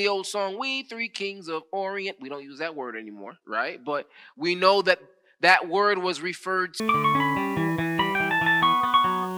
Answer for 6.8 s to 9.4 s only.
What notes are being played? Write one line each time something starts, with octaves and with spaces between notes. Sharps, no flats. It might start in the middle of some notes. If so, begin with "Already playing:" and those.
Already playing: A3
D6
D3
C#6
C#4
B5
G3
E3
E3
G3 B5
G5
E3
A5
E3
A5
B3 C#6
B3
C#6
F#3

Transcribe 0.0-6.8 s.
the old song, We Three Kings of Orient, we don't use that word anymore, right? But we know that that word was referred